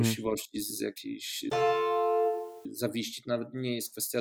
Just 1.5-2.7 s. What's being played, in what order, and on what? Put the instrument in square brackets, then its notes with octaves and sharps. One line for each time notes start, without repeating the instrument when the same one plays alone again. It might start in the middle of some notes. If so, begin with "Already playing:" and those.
[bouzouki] F4 A4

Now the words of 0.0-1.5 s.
złośliwości, z jakiejś